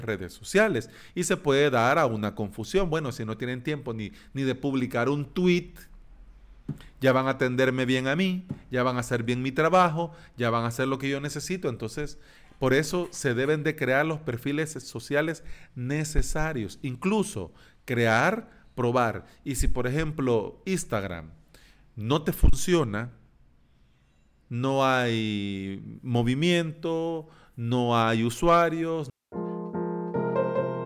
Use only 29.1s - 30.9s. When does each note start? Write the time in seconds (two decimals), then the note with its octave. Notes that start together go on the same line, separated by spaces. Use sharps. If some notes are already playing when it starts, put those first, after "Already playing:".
29.32 F3 G#3 F4 A#4
29.73 F3 G#3 F4 A#4
30.14 C3 F3 G#3 A#4
30.36 C5
30.55 C3 F3 G#3 C5